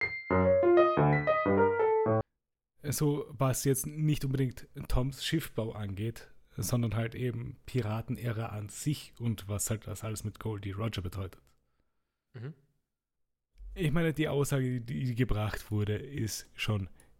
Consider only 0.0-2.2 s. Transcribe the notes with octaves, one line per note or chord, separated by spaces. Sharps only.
C7
F#2
C#5
F4
D#5
D2
B6
D#5
G2
A#4
A4
A2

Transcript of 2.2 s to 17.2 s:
So, was jetzt nicht unbedingt Toms Schiffbau angeht, sondern halt eben Piratenära an sich und was halt das alles mit Goldie Roger bedeutet. Mhm. Ich meine, die Aussage, die, gebracht wurde, ist schon